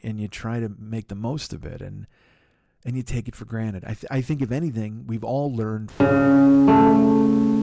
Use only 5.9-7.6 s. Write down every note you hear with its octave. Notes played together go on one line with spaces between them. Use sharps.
C#3
A3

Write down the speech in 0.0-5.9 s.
and you try to make the most of it, and and you take it for granted. I, th- I think, if anything, we've all learned